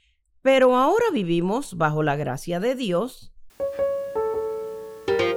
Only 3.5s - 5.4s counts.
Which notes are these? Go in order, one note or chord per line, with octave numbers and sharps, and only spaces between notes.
C#5
C#5
A4
A4
G3 A#4
F3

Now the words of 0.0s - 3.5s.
pero ahora vivimos bajo la gracia de Dios